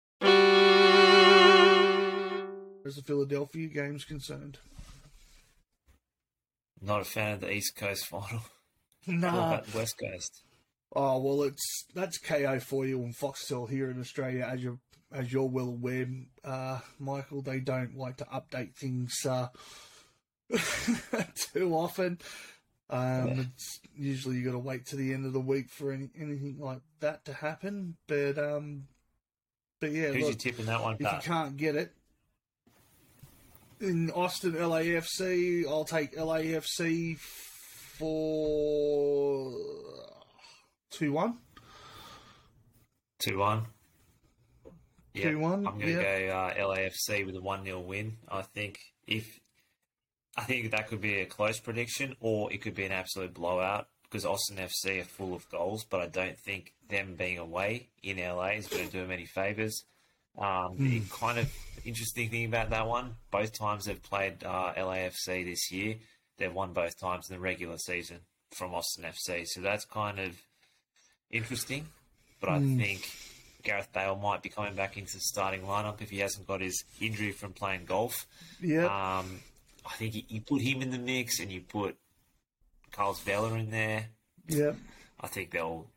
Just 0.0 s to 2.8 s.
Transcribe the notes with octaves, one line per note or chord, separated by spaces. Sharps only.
G3 F#4